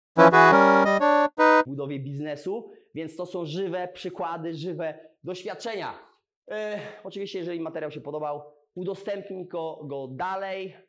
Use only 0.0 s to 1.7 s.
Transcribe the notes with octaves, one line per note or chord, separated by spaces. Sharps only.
E3 F3 C#4 E4 B4
E3 F#4 G#4 B4
G3 C#4 A#4
G3 D#5
D4 C#5
D#4 B4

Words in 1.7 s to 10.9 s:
budowie biznesu, więc to są żywe przykłady, żywe doświadczenia. E, oczywiście, jeżeli materiał się podobał, udostępnij go, go dalej.